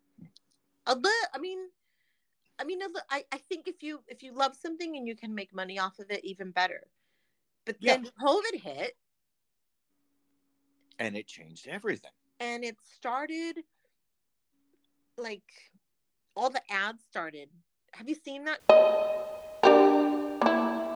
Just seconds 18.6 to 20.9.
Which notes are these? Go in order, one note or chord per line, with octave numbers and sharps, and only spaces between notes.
D#5
D4 G4 A#4
A#3 E4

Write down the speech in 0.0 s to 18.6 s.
A bit, I mean, I mean, I, I think if you if you love something and you can make money off of it, even better. But then yeah. COVID hit, and it changed everything. And it started like all the ads started. Have you seen that?